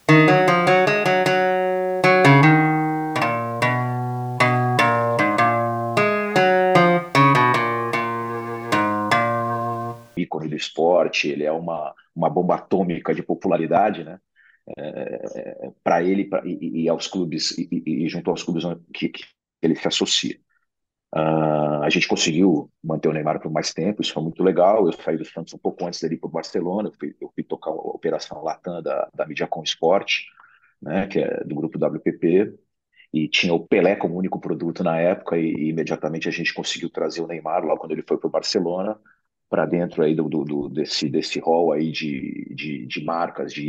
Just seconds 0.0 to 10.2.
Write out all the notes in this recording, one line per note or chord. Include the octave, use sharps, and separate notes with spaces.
D#3
F#3
F3
F#3
G#3
F#3
F#3
F#3
C#3
D#3
B2
A#2
B2
B2
A#2
G#2
A#2
G#3
F#3
F3
C#3
B2
A#2
A#2
G#2
A#2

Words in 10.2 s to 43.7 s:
ícone do esporte, ele é uma, uma bomba atômica de popularidade, né, é, para ele pra, e, e, aos clubes e, e, junto aos clubes que, que ele se associa. Uh, a gente conseguiu manter o Neymar por mais tempo, isso foi muito legal. Eu saí do Santos um pouco antes dele para o Barcelona, eu fui, eu fui tocar a operação Latam da, da Mediacom Sport, né, que é do grupo WPP, e tinha o Pelé como único produto na época, e, e imediatamente a gente conseguiu trazer o Neymar, lá quando ele foi para o Barcelona, para dentro aí do, do, do, desse, desse hall aí de, de, de, marcas, de